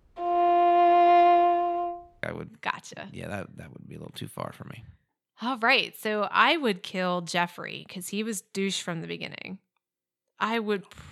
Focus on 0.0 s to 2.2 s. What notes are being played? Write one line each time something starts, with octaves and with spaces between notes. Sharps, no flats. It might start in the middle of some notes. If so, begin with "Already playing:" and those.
F4